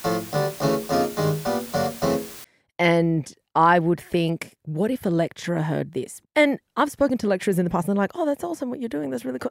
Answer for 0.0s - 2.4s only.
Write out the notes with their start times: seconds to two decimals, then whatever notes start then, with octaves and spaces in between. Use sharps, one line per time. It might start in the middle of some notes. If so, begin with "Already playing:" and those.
0.04 A2 F3 A3
0.33 D2 D3 G3
0.60 D2 C#3 E3 A3 C#4
0.89 F2 C#3 F3 A#3 D#4
1.17 G2 D#3 G#3
1.45 A#2 G3 B3
1.74 G2 D3 F#3 A#3
2.02 F#2 C#3 E3 A3 C4